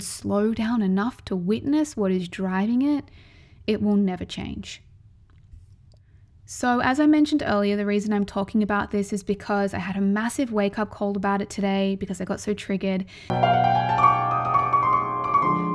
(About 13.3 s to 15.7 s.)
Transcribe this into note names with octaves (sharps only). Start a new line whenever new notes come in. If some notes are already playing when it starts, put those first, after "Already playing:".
Already playing: B2 F#3 B3 G5
F5
F#5
G5
G#5
A5
D6
C#6
D#6
D#6
C#6
D6
C#6
C6
C#6
D6
C#6
D3 F3 G#3 C6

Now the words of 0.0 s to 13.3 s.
slow down enough to witness what is driving it, it will never change. So, as I mentioned earlier, the reason I'm talking about this is because I had a massive wake up call about it today because I got so triggered,